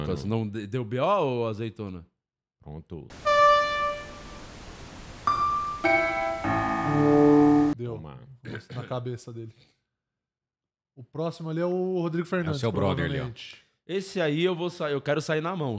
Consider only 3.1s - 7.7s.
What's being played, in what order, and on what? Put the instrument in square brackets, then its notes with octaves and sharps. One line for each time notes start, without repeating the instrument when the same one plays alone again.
[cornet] D5
[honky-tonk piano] D6
E4 G5 C#7
A1
[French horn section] D3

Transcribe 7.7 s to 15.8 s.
Deu. toma. Na cabeça dele. O próximo ali é o Rodrigo Fernandes. seu brother ali, ó. Esse aí eu vou sair, eu quero sair na mão.